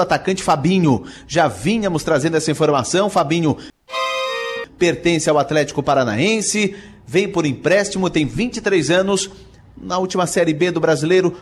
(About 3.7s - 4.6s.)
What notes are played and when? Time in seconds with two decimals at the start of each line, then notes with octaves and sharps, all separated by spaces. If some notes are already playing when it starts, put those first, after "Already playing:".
3.90 C5 E5 C6 D6 D#6
4.26 A#4 D6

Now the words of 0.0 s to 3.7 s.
atacante Fabinho. Já vínhamos trazendo essa informação. Fabinho